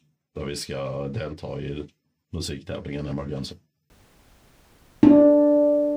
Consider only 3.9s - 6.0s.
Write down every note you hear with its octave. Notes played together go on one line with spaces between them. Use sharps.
D4